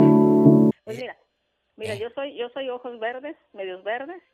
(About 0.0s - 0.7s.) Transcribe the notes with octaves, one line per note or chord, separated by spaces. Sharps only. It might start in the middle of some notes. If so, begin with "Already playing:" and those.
Already playing: D3 F#3 A3 E4
D3 F#3 A3 E4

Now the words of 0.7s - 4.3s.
Pues Eh, mira, mira, eh. yo soy yo soy ojos verdes, medios verdes.